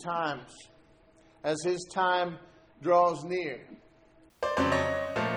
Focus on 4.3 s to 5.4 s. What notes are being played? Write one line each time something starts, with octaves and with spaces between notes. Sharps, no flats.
C5 D5
F2 C#3 F#3 C5 D5
C#5 D#5
A#2 F3 A3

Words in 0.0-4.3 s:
times as his time draws near